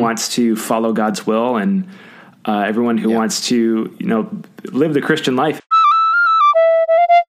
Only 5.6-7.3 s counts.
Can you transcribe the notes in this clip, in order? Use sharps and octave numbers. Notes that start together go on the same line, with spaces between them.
E6
D6
E6
F6
E6
D6
E5
E5
F5
F5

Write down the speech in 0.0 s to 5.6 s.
who wants to follow God's will, and uh, everyone who Yeah. wants to, you know, live the Christian life.